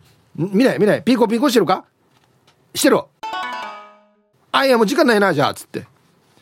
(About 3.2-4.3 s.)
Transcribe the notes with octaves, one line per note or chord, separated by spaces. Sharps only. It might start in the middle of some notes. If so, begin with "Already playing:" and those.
A4
F#4
B3
A3
G#3